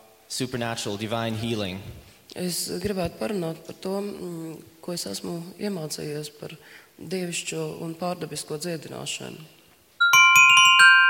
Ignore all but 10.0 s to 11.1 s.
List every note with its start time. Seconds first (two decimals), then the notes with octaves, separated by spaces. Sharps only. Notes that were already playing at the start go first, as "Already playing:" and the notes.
Already playing: F6
10.13 C6 D7
10.36 C6 D#7
10.50 F7
10.57 C6
10.65 F7
10.79 F6 G6